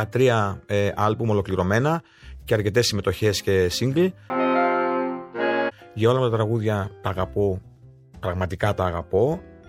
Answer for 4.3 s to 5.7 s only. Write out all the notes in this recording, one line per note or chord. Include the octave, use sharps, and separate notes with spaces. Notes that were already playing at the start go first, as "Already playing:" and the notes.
Already playing: C3 F3 C4
D#5
F5
A#2 G#3 C#4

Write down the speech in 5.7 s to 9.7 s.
Για όλα μου τα τραγούδια τα αγαπώ, πραγματικά τα αγαπώ.